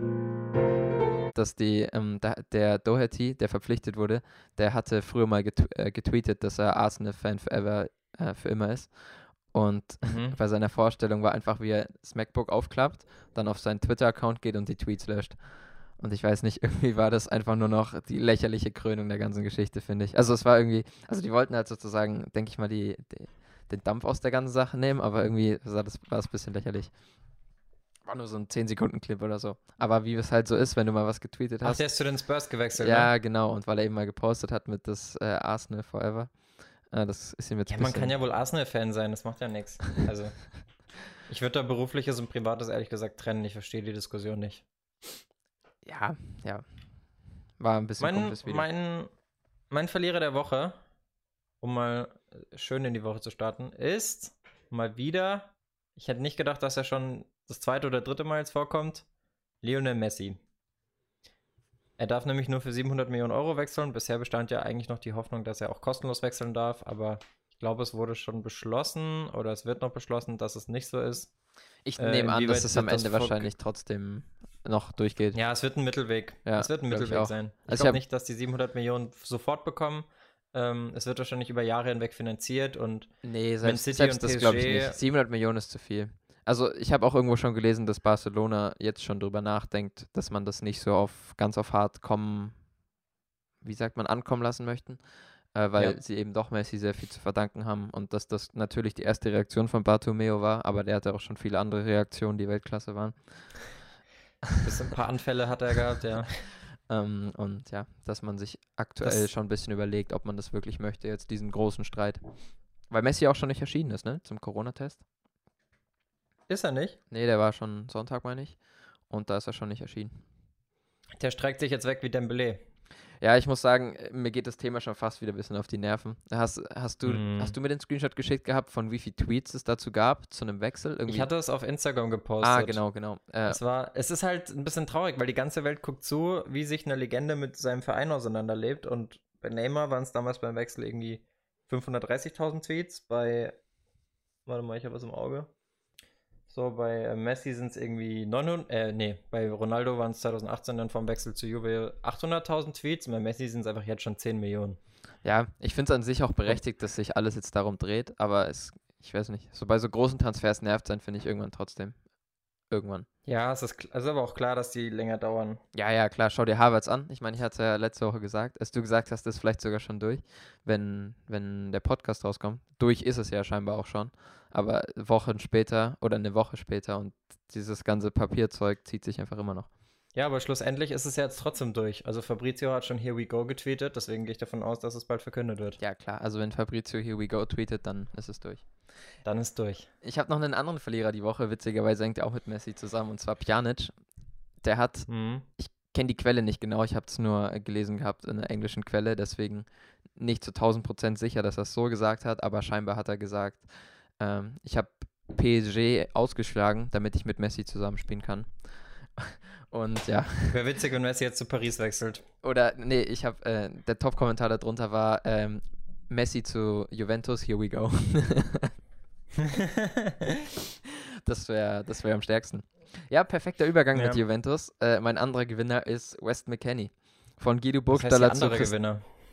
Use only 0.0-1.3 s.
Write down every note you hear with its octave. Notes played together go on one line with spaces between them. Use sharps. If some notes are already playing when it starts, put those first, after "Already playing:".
Already playing: A#2 F3 G#3 B4
C2 C3 F3 A3 C4 A#4
A#4
A4